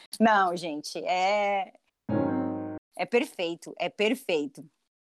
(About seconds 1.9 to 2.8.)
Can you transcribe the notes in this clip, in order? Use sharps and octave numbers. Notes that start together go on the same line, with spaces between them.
G#2 D#3 F#3 C#4
C4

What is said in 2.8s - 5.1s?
é perfeito, é perfeito.